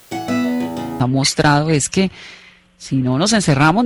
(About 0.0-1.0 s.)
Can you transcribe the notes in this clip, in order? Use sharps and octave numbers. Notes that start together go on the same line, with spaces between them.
E3 F#5
B3 E5
E2
E2
C#3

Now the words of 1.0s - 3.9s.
ha mostrado es que si no nos encerramos,